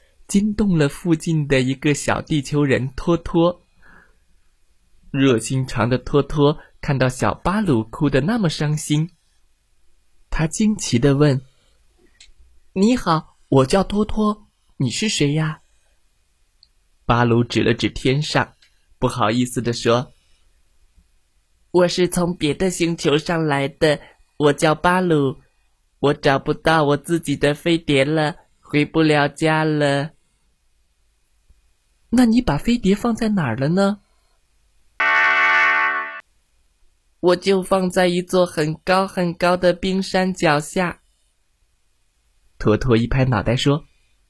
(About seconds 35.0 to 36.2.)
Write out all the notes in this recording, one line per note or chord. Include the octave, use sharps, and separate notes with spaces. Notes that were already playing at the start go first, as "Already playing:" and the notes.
Already playing: A3 D4 F#4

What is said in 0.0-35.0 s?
惊动了附近的一个小地球人托托。热心肠的托托看到小巴鲁哭得那么伤心，他惊奇的问：“你好，我叫托托，你是谁呀？”巴鲁指了指天上，不好意思的说。我是从别的星球上来的，我叫巴鲁，我找不到我自己的飞碟了，回不了家了。那你把飞碟放在哪儿了呢？